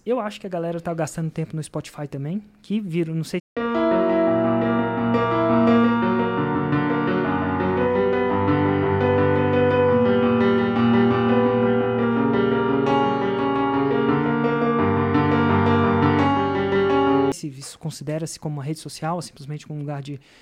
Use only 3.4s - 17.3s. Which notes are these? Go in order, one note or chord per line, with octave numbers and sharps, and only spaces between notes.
A#3
E4
F#3
E4
A#2
A#2
A#3
A#3
A#2
A#3
E4
A#2
A#3
A#3
F#3
A#3
D3
D3
D3
A#3
F#3
F#2
F#2
F#3
B3
G3
B3
G2
D3
G3
G2
B3
D3
B3
B3
B3
A#2
G3
A#2
G3
G3
A#2
G3
A#2
B3
A#2
G3
A#2
A#3
C#3
G3
A#3
C#3
C#4
G3
G3
C#4
C#4
C#3
A#3
D3
A#3
A#3
A#3
G2
D3
D3
A#3
G2
A#3
G2
D3
C#4
G3
G3
G3
C#4
C#3